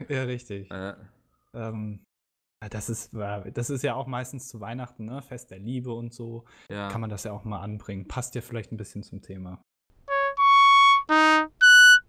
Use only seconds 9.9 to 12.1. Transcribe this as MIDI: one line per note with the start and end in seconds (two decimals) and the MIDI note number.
10.10 10.31 73
10.39 10.99 85
11.10 11.42 63
11.62 11.94 90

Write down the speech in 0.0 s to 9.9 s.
ja, richtig. Äh, Ähm, ja, das ist, das ist ja auch meistens zu Weihnachten, ne? Fest der Liebe und so. ja, Kann man das ja auch mal anbringen. Passt ja vielleicht ein bisschen zum Thema.